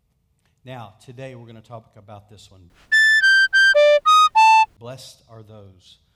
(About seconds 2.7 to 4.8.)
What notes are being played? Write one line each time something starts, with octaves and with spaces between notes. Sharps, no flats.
A6
G6
G6
D5
D#6
A5